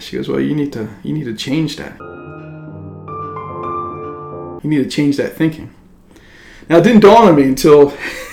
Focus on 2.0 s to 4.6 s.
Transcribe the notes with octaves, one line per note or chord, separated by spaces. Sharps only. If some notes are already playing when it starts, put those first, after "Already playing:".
Already playing: F2 D3 D#6 F6
D#3
G2
D3 D6
C6
F2
D6
D3
F2